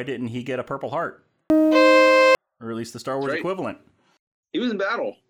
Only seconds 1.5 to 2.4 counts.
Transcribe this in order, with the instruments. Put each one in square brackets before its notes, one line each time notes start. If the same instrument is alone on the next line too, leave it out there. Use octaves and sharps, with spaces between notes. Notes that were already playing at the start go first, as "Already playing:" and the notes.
Already playing: [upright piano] D#4
[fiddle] C5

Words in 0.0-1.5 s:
didn't he get a Purple Heart?